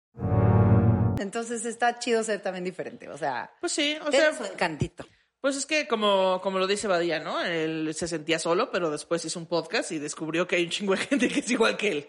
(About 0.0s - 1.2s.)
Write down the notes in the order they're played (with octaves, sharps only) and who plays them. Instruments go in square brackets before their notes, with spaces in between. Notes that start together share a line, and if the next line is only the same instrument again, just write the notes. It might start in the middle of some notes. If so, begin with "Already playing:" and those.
[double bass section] A1 F#2 A#2 D3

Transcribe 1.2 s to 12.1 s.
Entonces está chido ser también diferente. O sea, Pues sí, o sea, su encantito. Pues es que como, como lo dice Badía, ¿no? Él se sentía solo, pero después hizo un podcast y descubrió que hay un chingo de gente que es igual que él.